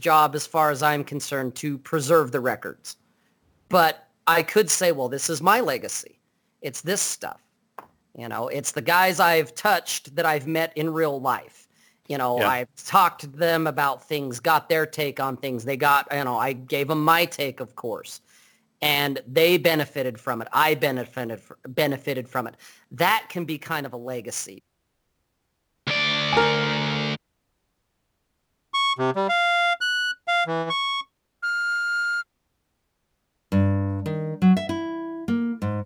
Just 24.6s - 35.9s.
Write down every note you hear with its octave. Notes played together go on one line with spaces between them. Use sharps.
D2 D5
A#4 G#5
C#6
C3
G3
F5
F#6
F5
E3
C#6
F6
G2
D#3
F#3
E5
E4
A#3
G#2